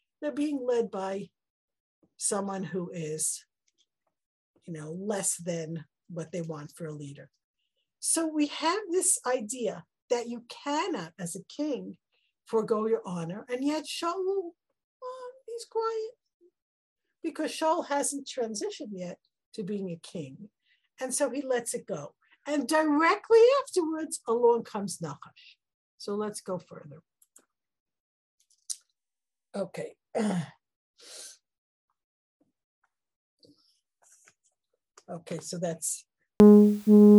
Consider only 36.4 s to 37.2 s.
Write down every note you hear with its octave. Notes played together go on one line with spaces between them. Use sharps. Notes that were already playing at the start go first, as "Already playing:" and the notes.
Already playing: G#3
G#3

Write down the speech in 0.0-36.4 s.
they're being led by someone who is, you know, less than what they want for a leader. So we have this idea that you cannot, as a king, forego your honor, and yet Shaul, oh, he's quiet because Shaul hasn't transitioned yet to being a king, and so he lets it go. And directly afterwards, along comes Nachash. So let's go further. Okay. okay, so that's